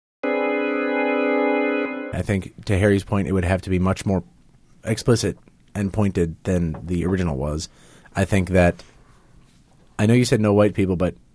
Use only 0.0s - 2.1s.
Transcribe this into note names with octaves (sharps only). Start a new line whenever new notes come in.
C4 D4 G#4 B4